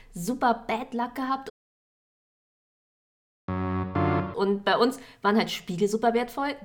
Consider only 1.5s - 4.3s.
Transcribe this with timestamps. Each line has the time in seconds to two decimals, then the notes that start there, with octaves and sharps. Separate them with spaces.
3.48 F#2
3.95 F#2 D3 F4